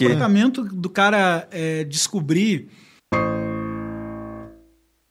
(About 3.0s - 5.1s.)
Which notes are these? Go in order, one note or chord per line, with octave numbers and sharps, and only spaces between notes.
A1 C5 C#6 D#6 C7